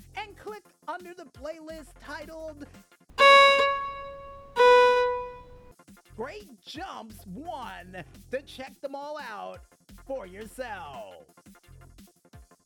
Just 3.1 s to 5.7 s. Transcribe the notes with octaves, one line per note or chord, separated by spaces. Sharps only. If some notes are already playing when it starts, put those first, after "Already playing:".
C#5
B4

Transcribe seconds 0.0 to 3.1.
and click under the playlist titled